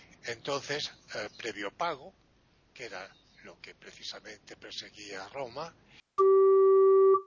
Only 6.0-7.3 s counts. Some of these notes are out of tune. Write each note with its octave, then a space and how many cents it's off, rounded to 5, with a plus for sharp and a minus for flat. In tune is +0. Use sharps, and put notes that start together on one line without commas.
G4 -25